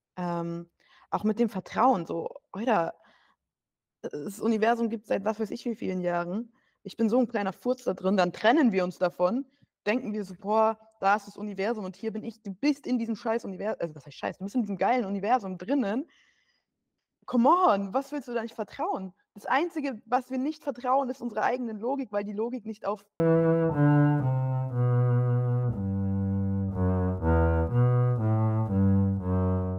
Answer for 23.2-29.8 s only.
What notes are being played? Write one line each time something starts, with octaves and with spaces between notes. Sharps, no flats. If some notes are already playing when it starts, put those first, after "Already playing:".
Already playing: E3
D3
C3
B2
G2
F#2
E2
B2
A2
G2
F#2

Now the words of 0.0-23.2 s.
ähm, auch mit dem Vertrauen so, Alter das Universum gibt's seit was weiß ich wie vielen Jahren. Ich bin so 'n kleiner Furz da drin, dann trennen wir uns davon, denken wir so: „Boah, da ist das Universum und hier bin ich.“ Du bist in diesem scheiß Univer also, was heißt Scheiß, du bist in diesem geilen Universum drinnen come on, was willst du da nicht vertrauen? Das Einzige, was wir nicht vertrauen, ist unsere eigene Logik, weil die Logik nicht auf,